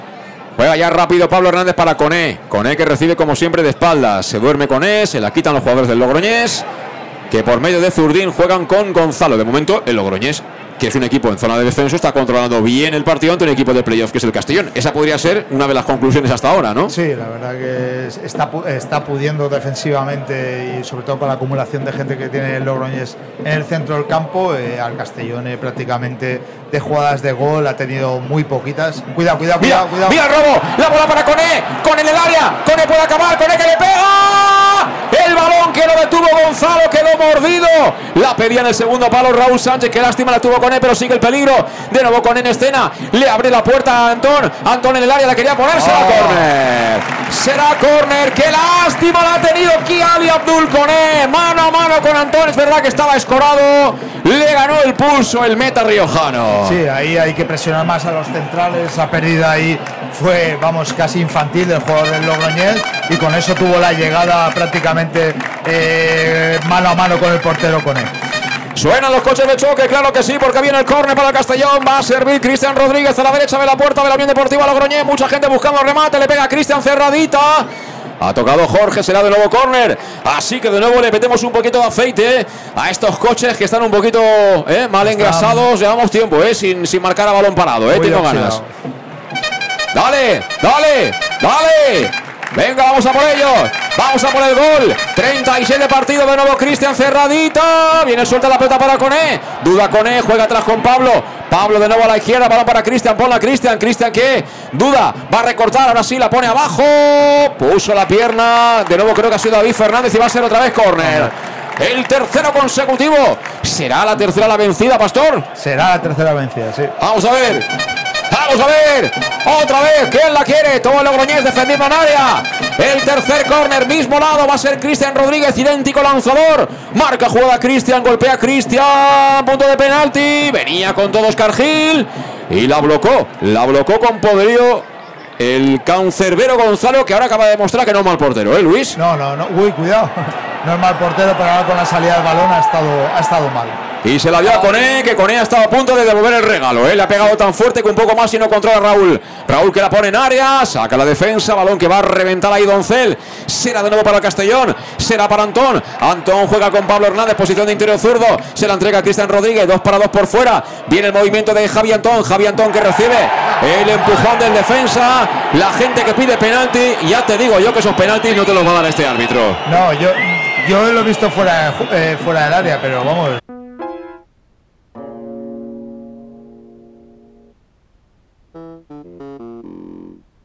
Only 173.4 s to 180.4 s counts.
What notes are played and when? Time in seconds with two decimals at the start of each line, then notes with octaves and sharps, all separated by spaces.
173.49 B3
173.79 E4 F4 C5 G#5
174.95 A#2 C#3
178.54 E3
178.90 D3
179.04 F2
179.20 C#3
179.39 A#2
179.63 F1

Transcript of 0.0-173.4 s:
Juega ya rápido Pablo Hernández para Coné. Coné que recibe como siempre de espaldas. Se duerme Coné. Se la quitan los jugadores del Logroñés. Que por medio de Zurdín juegan con Gonzalo. De momento el Logroñés, que es un equipo en zona de descenso, está controlando bien el partido ante un equipo de playoff que es el Castellón. Esa podría ser una de las conclusiones hasta ahora, ¿no? Sí, la verdad que es- está, está pudiendo defensivamente y sobre todo con la acumulación de gente que tiene el Logroñés en el centro del campo, eh, al Castellón eh, prácticamente de jugadas de gol ha tenido muy poquitas. Cuidado, cuidado, cuidado, cuidado. mira el robo, la bola para Coné, Coné en el área, Coné puede acabar, Coné que le pega. El balón que lo detuvo Gonzalo, quedó mordido. La pedía en el segundo palo Raúl Sánchez, que lástima la tuvo Coné, pero sigue el peligro. De nuevo Coné en escena, le abre la puerta a Antón. Antón en el área, la quería poner, será Oh. córner. Será córner, qué lástima la ha tenido Kiali Abdul Coné. Mano a mano con Antón, es verdad que estaba escorado. Le ganó el pulso el meta riojano. Sí, ahí hay que presionar más a los centrales. La pérdida ahí fue, vamos, casi infantil del jugador del Logroñés y con eso tuvo la llegada prácticamente eh, mano a mano con el portero con él. Suenan los coches de choque, claro que sí, porque viene el córner para el Castellón. Va a servir Cristian Rodríguez a la derecha de la puerta de la Unión Deportiva Logroñés. Mucha gente buscando remate, le pega a Cristian cerradita. Ha tocado Jorge, será de nuevo córner. Así que de nuevo le metemos un poquito de aceite a estos coches que están un poquito eh, mal engrasados. Llevamos tiempo, eh, sin, sin marcar a balón parado. Eh, tengo ganas. Dale, dale, dale. Venga, vamos a por ellos. Vamos a por el gol. 36 de partido de nuevo Cristian Cerradita. Viene suelta la pelota para Coné. Duda Coné, juega atrás con Pablo. Pablo de nuevo a la izquierda, balón para Cristian. Ponla Cristian. Cristian que duda, va a recortar. Ahora sí la pone abajo. Puso la pierna. De nuevo creo que ha sido David Fernández y va a ser otra vez córner. El tercero consecutivo. ¿Será la tercera la vencida, Pastor? Será la tercera vencida, sí. Vamos a ver. Vamos a ver. Otra vez. ¿Quién la quiere? Todo el Logroñés defendiendo en área. El tercer córner, mismo lado. Va a ser Cristian Rodríguez, idéntico lanzador. Marca jugada Cristian. Golpea Cristian. Punto de penalti. Venía con todos Cargil. Y la blocó. La blocó con poderío. El cancerbero Gonzalo, que ahora acaba de demostrar que no es mal portero, ¿eh, Luis? No, no, no. Uy, cuidado. No es mal portero, pero ahora con la salida del balón ha estado, ha estado mal. Y se la dio a Coné, que Coné ha estado a punto de devolver el regalo. ¿eh? Le ha pegado tan fuerte que un poco más y no controla a Raúl. Raúl que la pone en área, saca la defensa, balón que va a reventar ahí Doncel. Será de nuevo para el Castellón, será para Antón. Antón juega con Pablo Hernández, posición de interior zurdo. Se la entrega a Cristian Rodríguez, dos para dos por fuera. Viene el movimiento de Javi Antón, Javi Antón que recibe el empujón del defensa. La gente que pide penalti, ya te digo yo que esos penaltis no te los va a dar este árbitro. No, yo Yo lo he visto fuera, eh, fuera del área, pero vamos.